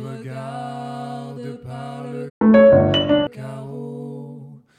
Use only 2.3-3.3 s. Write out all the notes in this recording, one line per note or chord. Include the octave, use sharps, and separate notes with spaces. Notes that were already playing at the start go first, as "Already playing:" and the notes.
A3
C#5
G1
F#7
D4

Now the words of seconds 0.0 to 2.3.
regardent par le